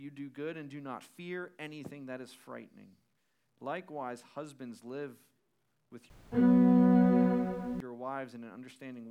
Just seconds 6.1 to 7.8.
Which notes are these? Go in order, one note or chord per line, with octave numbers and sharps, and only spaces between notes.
F#3 B3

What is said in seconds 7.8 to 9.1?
your wives in an understanding